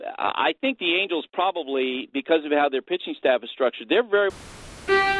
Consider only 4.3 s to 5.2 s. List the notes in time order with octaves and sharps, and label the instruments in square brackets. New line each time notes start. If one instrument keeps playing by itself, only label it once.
[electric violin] G4